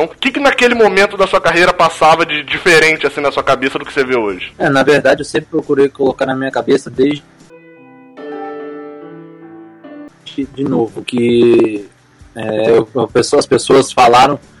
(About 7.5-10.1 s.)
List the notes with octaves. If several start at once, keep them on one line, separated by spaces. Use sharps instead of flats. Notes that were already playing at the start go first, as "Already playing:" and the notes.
Already playing: E3 B4
C3
D4 A4
G4
A4
D4
E3
A2
D4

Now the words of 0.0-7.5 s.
O que, que naquele momento da sua carreira passava de diferente assim na sua cabeça do que você vê hoje? É, na verdade, eu sempre procurei colocar na minha cabeça desde